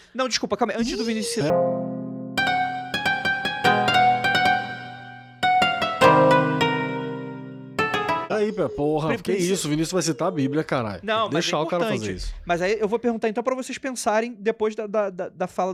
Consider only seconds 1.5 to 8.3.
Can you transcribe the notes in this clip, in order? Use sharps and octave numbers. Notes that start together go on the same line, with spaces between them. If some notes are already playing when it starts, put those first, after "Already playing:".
Already playing: C3 F3 G#3
G5
F#5
G#5
G5
G5
G#5
B2 G#3 G5
F5
F#5
G5
F#5
G5
F#5
F5
E5
C3 D#3 G3 C5
B4
A#4
A4
G#4
E4